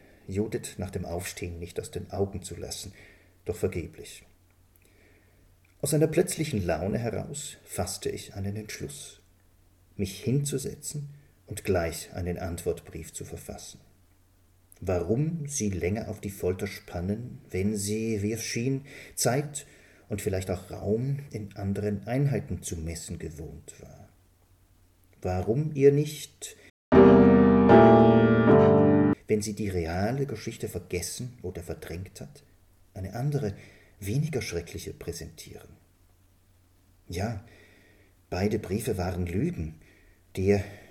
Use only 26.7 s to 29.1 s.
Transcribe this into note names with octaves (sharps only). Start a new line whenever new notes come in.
E2 C3 G3 A#3
A#2 A3 E4 G4
G2 D3 A3